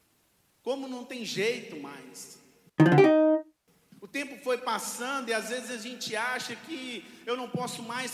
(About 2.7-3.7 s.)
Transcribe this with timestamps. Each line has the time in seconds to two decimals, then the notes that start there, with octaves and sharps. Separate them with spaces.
2.80 D#3
2.86 F3
2.92 D3
2.98 G4
3.04 D#4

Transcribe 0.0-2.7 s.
Como não tem jeito mais.